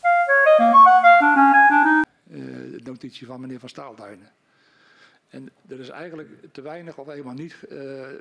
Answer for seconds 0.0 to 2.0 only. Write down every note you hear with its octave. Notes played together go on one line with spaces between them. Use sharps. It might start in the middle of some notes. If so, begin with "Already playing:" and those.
F5
C#5
D#5
A#3
C#6
F#5
F5
D4
C#4
G#5
D4
D#4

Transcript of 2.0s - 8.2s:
de notitie van meneer Van Staalduinen. En er is eigenlijk te weinig of helemaal niet eh,